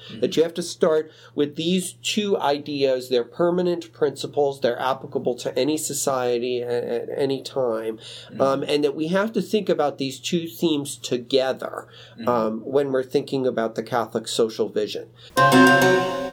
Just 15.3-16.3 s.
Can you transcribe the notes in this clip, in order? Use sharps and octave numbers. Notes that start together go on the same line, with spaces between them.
C#3 C5
F#3 C4 F4
C#3
F#3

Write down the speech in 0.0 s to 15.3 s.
Mm-hmm. That you have to start with these two ideas. They're permanent principles, they're applicable to any society at, at any time. Mm-hmm. Um, and that we have to think about these two themes together mm-hmm. um, when we're thinking about the Catholic social vision.